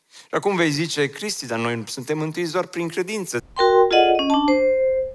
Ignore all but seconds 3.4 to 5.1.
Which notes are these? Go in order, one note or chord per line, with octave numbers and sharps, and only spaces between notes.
F#4 A#4 G5 C6
F4 G#4 A4 D5 D#5 F#5
C#4 D#5
D4 A5
C5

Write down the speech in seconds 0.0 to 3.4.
Și acum vei zice, Cristi, dar noi suntem mântuiți doar prin credință.